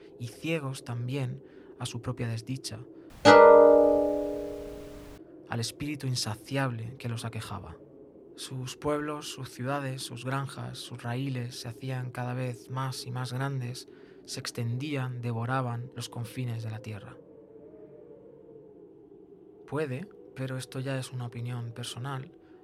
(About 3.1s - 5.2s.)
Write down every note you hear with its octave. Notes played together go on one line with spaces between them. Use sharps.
D4 G#4 A#4 B4 D#5